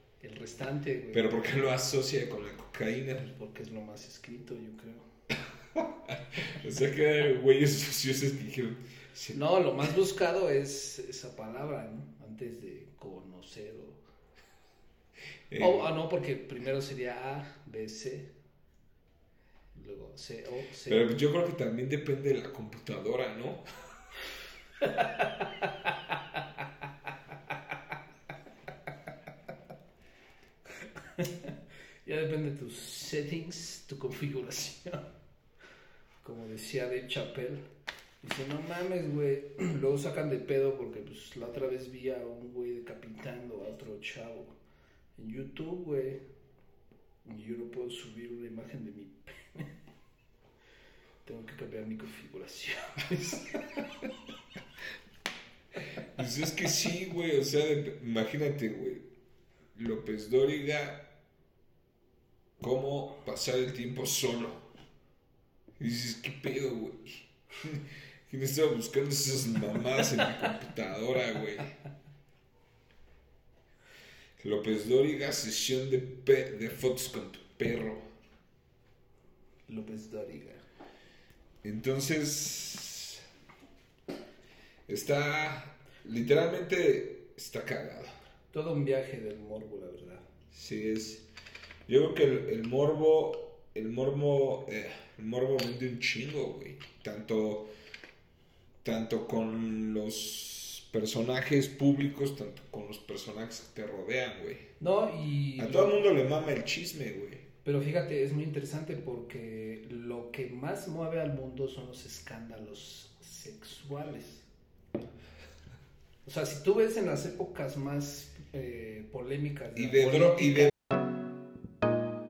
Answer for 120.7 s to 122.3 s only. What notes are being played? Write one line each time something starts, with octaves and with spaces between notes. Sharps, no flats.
C#3 F#3 B3 E5
A#2 G#3 D#4 D#5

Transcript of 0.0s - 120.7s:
el restante, güey. pero ¿por qué lo asocia con la cocaína? Pues porque es lo más escrito, yo creo. O sea que güeyes que dijeron, "Sí, No, lo más buscado es esa palabra, ¿no? Antes de conocer o... eh, Oh, ah, no, porque primero sería A, B, C. Luego. Pero yo creo que también depende de la computadora, ¿no? Ya depende de tus settings, tu configuración. Como decía Dave Chappelle. Dice, no mames, güey. Luego sacan de pedo porque pues la otra vez vi a un güey decapitando a otro chavo en YouTube, güey. Y yo no puedo subir una imagen de mi pene. Tengo que cambiar mi configuración. Pues es que sí, güey, o sea, imagínate, güey, López Dóriga, cómo pasar el tiempo solo. Y dices, ¿qué pedo, güey? ¿Quién estaba buscando esas mamadas en mi computadora, güey? López Dóriga, sesión de, pe- de fotos con tu perro. López Dóriga. Entonces, está, literalmente, está cagado. Todo un viaje del morbo, la verdad. Sí, es. Yo creo que el, el morbo. El morbo. eh, el morbo vende un chingo, güey. Tanto. Tanto con los personajes públicos, tanto con los personajes que te rodean, güey. No, y... A todo el mundo le mama el chisme, güey. Pero fíjate, es muy interesante porque lo que más mueve al mundo son los escándalos sexuales. O sea, si tú ves en las épocas más eh, polémicas Y de, y de